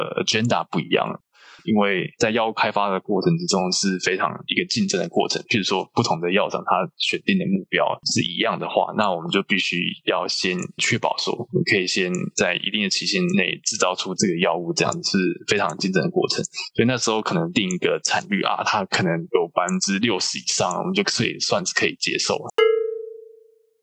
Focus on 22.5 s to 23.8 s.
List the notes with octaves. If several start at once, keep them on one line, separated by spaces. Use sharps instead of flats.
A4 A#4 G#6 C7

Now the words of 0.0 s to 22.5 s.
agenda 不一样。因为在药物开发的过程之中是非常一个竞争的过程，譬如说不同的药厂它选定的目标是一样的话，那我们就必须要先确保说，我们可以先在一定的期限内制造出这个药物，这样是非常竞争的过程。所以那时候可能定一个产率啊，它可能有百分之六十以上，我们就可以算是可以接受。